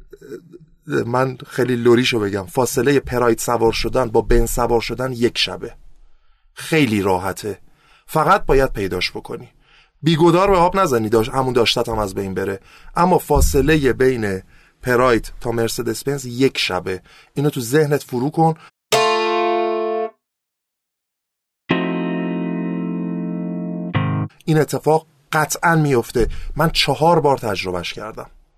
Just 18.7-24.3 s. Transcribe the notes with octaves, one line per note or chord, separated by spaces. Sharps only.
A3 F4
F3 A3 C4 D#4 E4 F#4
G#2 C3 D#3